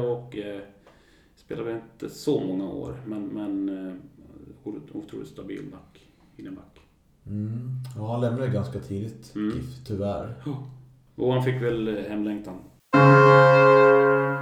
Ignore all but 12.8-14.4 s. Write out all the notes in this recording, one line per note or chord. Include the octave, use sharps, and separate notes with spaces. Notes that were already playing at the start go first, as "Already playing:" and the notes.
C#3 C5